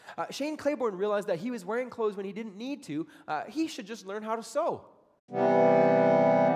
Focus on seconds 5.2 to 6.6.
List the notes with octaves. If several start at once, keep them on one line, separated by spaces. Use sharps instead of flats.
C3 E3 G3 B3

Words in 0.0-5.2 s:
Uh, Shane Claiborne realized that he was wearing clothes when he didn't need to. Uh, he should just learn how to sew.